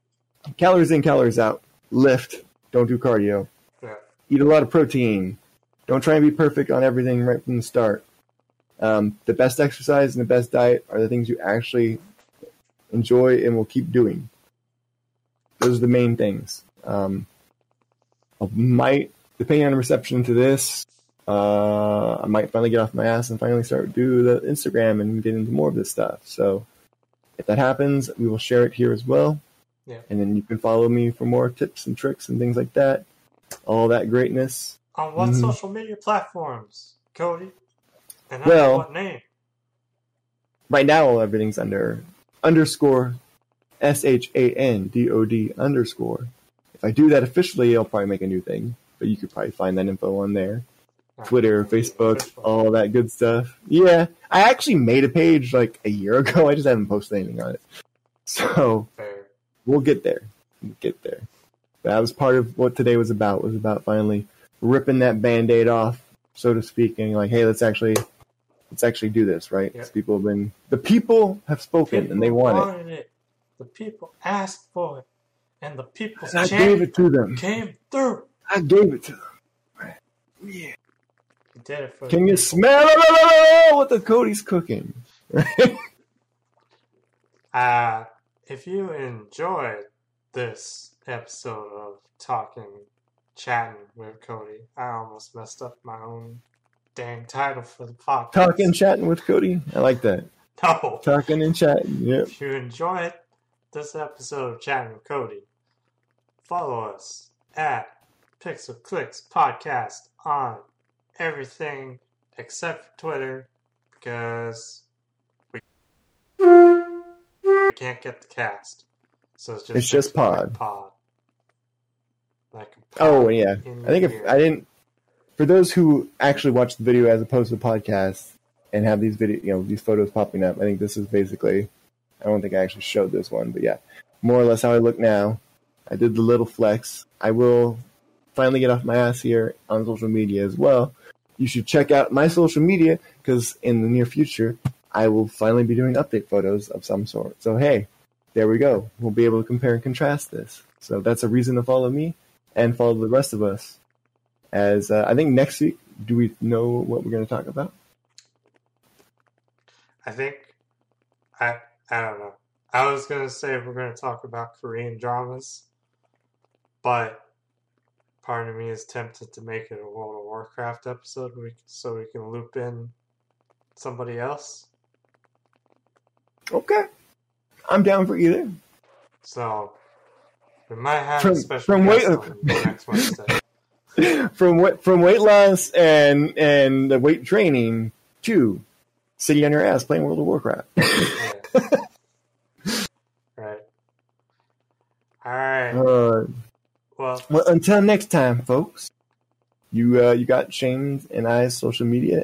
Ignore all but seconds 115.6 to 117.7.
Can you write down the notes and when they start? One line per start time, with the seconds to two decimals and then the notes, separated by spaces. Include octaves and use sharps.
116.39 G4
116.43 F4
117.44 G4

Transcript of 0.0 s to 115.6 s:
calories in, calories out. Lift. Don't do cardio. Eat a lot of protein. Don't try and be perfect on everything right from the start. Um, the best exercise and the best diet are the things you actually enjoy and will keep doing. Those are the main things. Um, I might, depending on the reception to this, uh, I might finally get off my ass and finally start do the Instagram and get into more of this stuff. So if that happens, we will share it here as well. Yeah. And then you can follow me for more tips and tricks and things like that. All that greatness. On what Mhm. social media platforms, Cody? And Well- what name? Right now, everything's under underscore S H A N D O D underscore. If I do that officially, I'll probably make a new thing, but you could probably find that info on there. Twitter, Facebook, all that good stuff. Yeah, I actually made a page like a year ago. I just haven't posted anything on it. So we'll get there. We'll get there. That was part of what today was about. Was about finally ripping that band-aid off, so to speak, and like, hey, let's actually let's actually do this, right? Yeah. People have been the people have spoken and they want it. wanted it. The people asked for it. And the people And I gave it to them. came through. I gave it to them. Yeah. You did it for Can you people. smell it? What the Cody's cooking? Uh, if you enjoyed this episode of talking, chatting with Cody, I almost messed up my own dang title for the podcast. Talking, chatting with Cody. I like that. No. Talking and chatting. Yep. If you enjoyed this episode of Chatting with Cody, follow us at Pixel Clicks Podcast on everything except for Twitter because we